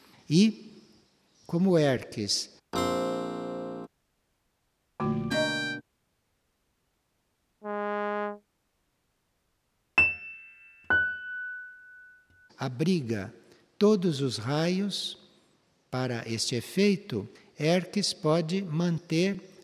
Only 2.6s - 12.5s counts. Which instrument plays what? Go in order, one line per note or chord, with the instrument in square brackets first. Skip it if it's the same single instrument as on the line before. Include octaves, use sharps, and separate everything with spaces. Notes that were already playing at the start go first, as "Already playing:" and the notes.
[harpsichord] A#1 C4 C6
[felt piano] A#1 D6 [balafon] D3 A3 F#4
[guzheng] B2 A#3 [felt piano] D4 [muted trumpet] G5
[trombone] G#3
[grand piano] E7
F#6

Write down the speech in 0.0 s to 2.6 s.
E, como Erques